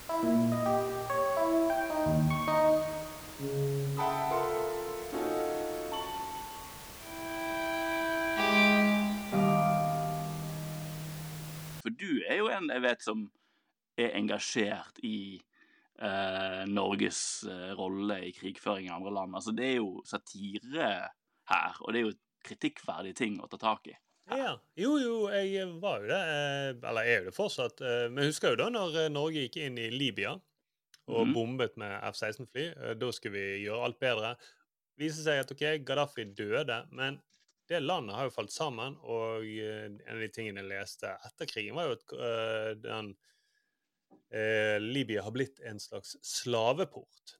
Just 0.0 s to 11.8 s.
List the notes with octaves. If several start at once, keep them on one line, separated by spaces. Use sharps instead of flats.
E4
A#2
D#5
G4
C#5
E4
G5
D#4
D#2
C#6
D#4
C#3
E5 F#5 G5 A5 B5 D#6
F4 A4 A#4 E5 C6
C#4 D#4 F4 F#4 A4
A5 C#6 F#7
E4 G5
G#3 G4
B2 D#3 G3 D#5 F5 D6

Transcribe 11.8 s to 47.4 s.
For du er jo en jeg vet som er engasjert i uh, Norges uh, rolle i krigføring i andre land. Altså, det er jo satire her, og det er jo kritikkverdige ting å ta tak i. Ja. Jo, jo, jeg var jo det. Eller er jo det fortsatt. Men husker jo da når Norge gikk inn i Libya og mm. bombet med F-16-fly. eh, Da skulle vi gjøre alt bedre. viser seg at ok, Gaddafi døde, men det landet har jo falt sammen. Og eh, en av de tingene jeg leste etter krigen, var jo at uh, den eh, Libya har blitt en slags slaveport.